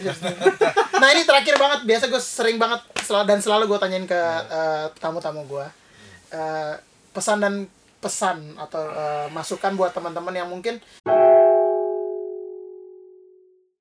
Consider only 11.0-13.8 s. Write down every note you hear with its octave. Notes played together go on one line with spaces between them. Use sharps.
F#4 G#4 E5 G5